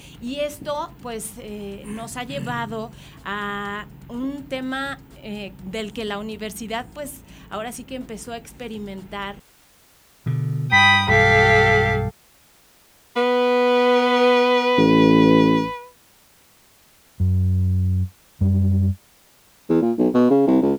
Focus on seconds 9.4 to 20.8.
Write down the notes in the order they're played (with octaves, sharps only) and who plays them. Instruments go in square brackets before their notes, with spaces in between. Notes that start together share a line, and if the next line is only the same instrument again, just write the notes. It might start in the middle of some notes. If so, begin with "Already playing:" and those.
[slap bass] B2 D3
[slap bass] G2 [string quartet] G5 B5 D#6 [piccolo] B6
[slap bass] B1 G2 [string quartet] G4 A4 F5 [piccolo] B6
[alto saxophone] B3 [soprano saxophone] B4
[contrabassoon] A1
[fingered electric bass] F#2
F#2 G3
[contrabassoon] E2
A#2
B1
B2
C#3
C2
C#2